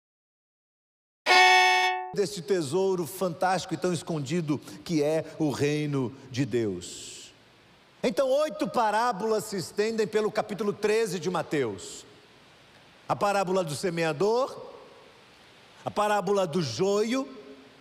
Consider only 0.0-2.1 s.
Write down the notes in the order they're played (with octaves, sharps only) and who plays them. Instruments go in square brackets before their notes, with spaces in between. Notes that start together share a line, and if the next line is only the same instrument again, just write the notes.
[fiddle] F#4 A5